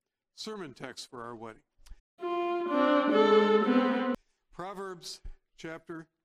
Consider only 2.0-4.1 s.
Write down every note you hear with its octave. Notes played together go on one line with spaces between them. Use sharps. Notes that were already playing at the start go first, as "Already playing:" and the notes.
F4
C4 D4
G#3 A4
B3 C4